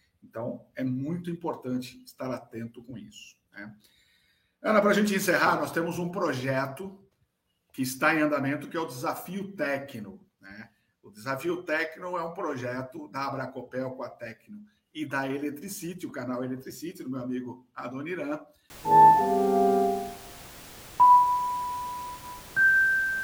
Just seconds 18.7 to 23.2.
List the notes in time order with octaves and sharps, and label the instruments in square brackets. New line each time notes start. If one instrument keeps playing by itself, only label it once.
[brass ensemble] A1 E2 G#2 D#3 A5
G3 B3 C4 G4 G#4 F5
[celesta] B5
G6